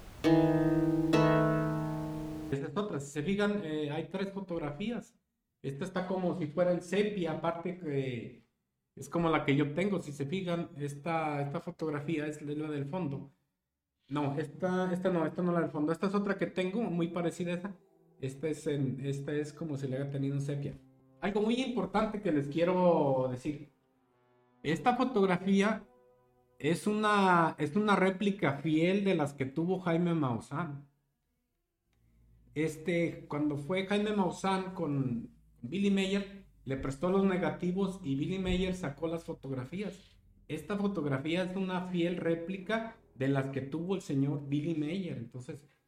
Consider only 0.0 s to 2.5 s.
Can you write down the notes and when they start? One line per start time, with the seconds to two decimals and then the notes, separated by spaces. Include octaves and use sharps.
0.24 D#3 E3
1.13 D#3 A3 B4 E5